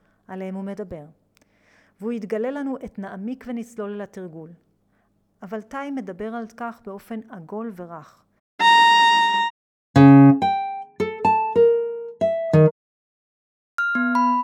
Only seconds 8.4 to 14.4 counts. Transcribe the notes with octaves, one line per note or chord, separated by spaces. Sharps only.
A#5
C#3
G5
A4
A5
A#4
E5
D#3
F6
B3
B5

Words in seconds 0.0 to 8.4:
עליהם הוא מדבר. והוא יתגלה לנו את נעמיק ונצלול אל התרגול. אבל תאי מדבר על כך באופן עגול ורך,